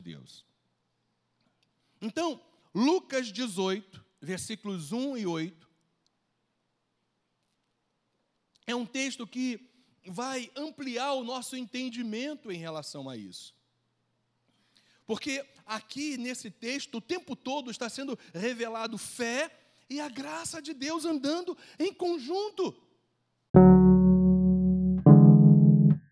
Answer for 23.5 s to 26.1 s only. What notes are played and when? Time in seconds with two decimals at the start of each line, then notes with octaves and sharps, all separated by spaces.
23.54 D2 F#3
25.06 D3 E3 G#3